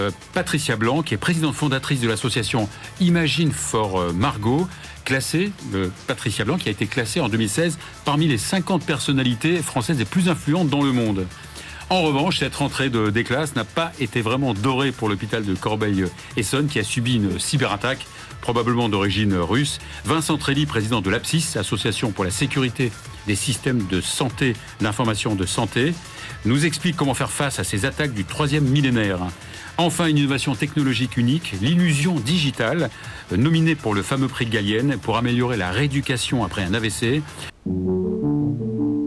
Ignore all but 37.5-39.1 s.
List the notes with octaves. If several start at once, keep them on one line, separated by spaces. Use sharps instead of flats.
F#2
F#3
A3
D3
A#2
A3
D4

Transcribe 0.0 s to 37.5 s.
Patricia Blanc, qui est présidente fondatrice de l'association Imagine for Margot classée, Patricia Blanc, qui a été classée en 2016 parmi les 50 personnalités françaises les plus influentes dans le monde. En revanche, cette rentrée de, des classes n'a pas été vraiment dorée pour l'hôpital de Corbeil-Essonne qui a subi une cyberattaque, probablement d'origine russe. Vincent Trelli, président de l'APSIS, Association pour la sécurité des systèmes de santé, d'information de santé, nous explique comment faire face à ces attaques du troisième millénaire. Enfin, une innovation technologique unique, l'illusion digitale, nominée pour le fameux prix Gallienne pour améliorer la rééducation après un AVC,